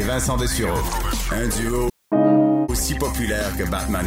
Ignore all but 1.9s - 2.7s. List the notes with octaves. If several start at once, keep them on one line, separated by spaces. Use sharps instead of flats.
C#3 G#3 D#4 D#5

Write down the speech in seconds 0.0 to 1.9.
Vincent Dessureau. Un duo